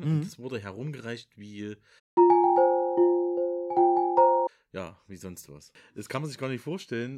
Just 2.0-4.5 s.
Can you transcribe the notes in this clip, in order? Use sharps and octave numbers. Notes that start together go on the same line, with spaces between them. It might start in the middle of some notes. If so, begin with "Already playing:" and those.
F4 A#5
G#5
G5
C5 G#5
F4
C5
G#5
F4 G5
G#5
C5 A#5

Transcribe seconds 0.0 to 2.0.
und es wurde herumgereicht wie,